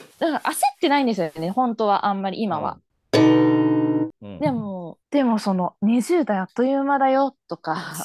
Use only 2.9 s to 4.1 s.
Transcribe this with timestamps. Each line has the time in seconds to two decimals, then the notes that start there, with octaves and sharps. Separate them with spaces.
3.13 B2 D3 D#4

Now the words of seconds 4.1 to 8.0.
うん、でも、でもその20代あっという間だよとか、